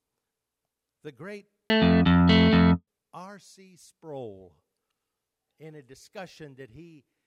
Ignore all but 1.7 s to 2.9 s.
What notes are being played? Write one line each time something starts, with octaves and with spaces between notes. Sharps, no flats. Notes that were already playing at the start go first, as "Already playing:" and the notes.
Already playing: A3
F2
F2
A3
F2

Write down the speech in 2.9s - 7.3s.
R.C. Sproul, in a discussion that he